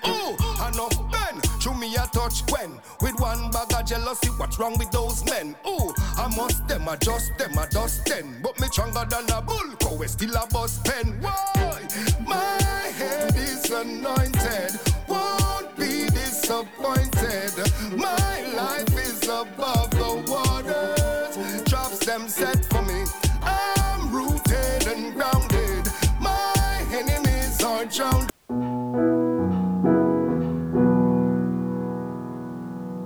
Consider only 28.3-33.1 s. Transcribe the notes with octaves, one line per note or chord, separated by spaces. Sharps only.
B2
B3 E4
F#2
C#3 F#3 B3 E4
E2
B2 F#3 B3